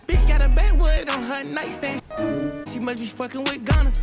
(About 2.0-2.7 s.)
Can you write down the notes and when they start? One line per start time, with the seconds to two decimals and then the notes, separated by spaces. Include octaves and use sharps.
2.10 D#5
2.17 A2 D4 D5
2.30 C#3
2.37 D3